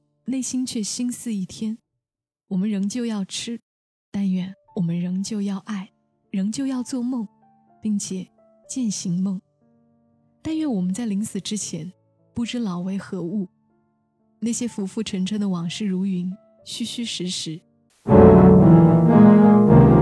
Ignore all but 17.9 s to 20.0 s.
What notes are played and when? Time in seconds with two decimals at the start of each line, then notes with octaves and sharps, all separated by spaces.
18.08 B1 F2 D3 F#3 G#3 A3
18.58 A#2 D#3 E3
19.08 A#2 G#3 A#3
19.66 C#2 C3 D#3 F3 A#3